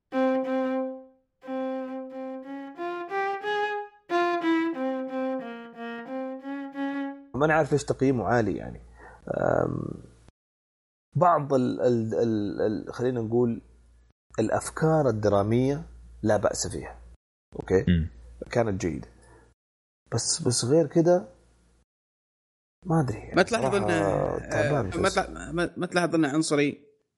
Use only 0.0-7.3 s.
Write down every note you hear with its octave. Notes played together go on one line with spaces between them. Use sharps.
C4
C4
C4
C4
C#4
F4
G4
G#4
F4
E4
C4
C4
A#3
A#3
C4
C#4
C#4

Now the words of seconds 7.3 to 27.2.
ماني عارف ليش تقييمه عالي يعني. بعض ال ال ال ال خلينا نقول الأفكار الدرامية لا بأس فيها. أوكي؟ مم. كانت جيدة. بس بس غير كده ما أدري يعني ما تلاحظ انه تعبان آه، ما تلاحظ انه عنصري